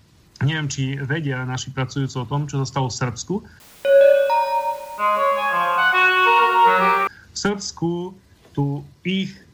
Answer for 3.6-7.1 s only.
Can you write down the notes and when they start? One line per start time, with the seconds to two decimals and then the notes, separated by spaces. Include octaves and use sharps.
3.85 C#5
4.01 D5
4.30 A#5
4.98 G#3
5.17 C#5
5.37 G#5
5.51 F3
5.77 F#5
5.93 F#4
6.26 A#4
6.41 A#4
6.66 F#3
6.80 G4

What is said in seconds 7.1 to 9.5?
V Srbsku tu ich